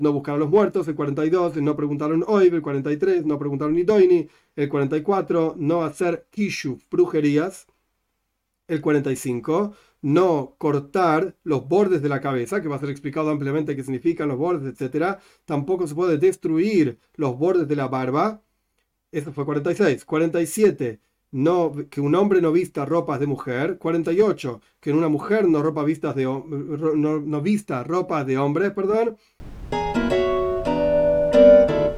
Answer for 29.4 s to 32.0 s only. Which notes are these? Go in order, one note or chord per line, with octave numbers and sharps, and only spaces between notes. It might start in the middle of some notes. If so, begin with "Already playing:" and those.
E2 G#4 G#5 A#5
F#2 A#3 B3 E4
F#4 C#5 E5 F#5
E2 D4 B4 A#5
G3 B3 C4 A#4 D5 F#5
D2 D#3 E4 G#4 A4 D5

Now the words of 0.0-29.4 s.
no buscar a los muertos, el 42 es no preguntar un oif, el 43 no preguntar un idoini, el 44 no hacer kishu, brujerías, el 45, no cortar los bordes de la cabeza, que va a ser explicado ampliamente qué significan los bordes, etc. Tampoco se puede destruir los bordes de la barba. Eso fue 46. 47. no, que un hombre no vista ropas de mujer. 48, que una mujer no, ropa vistas de, no, no vista ropas de hombre, perdón.